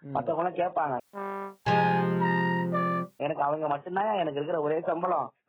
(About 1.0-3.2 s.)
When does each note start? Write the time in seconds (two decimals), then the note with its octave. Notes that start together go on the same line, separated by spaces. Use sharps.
1.15 G3
1.66 C3 F3 G#3 G#5
2.21 A#5
2.73 D5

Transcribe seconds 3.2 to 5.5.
எனக்கு அவங்க மட்டும்தான் எனக்கு இருக்கிற ஒரே சம்பளம்.